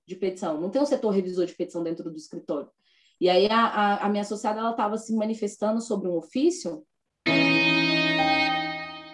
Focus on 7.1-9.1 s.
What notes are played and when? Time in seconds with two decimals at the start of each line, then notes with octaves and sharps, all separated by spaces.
7.27 E3 C#4 D#4
8.19 G5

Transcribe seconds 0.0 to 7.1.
de petição, não tem um setor revisor de petição dentro do escritório. E aí a, a, a minha associada ela estava se manifestando sobre um ofício,